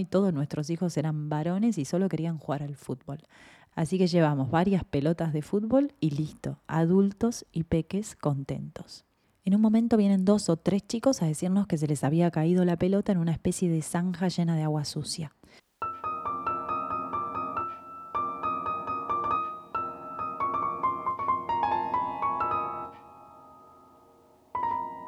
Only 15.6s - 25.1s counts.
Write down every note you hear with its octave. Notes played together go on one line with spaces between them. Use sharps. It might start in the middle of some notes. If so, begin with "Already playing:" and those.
E6
D#6
D6
E6
D#6
D#6
D6
D#6
E6
D6
D#6
D#6
D#6
D6
D6
D#6
E6
D#6
C#6
D6
C#6
C6
C6
C#6
C6
A#5
G#5
A5
B5
C#6
E6
D#6
B5
A#5
B5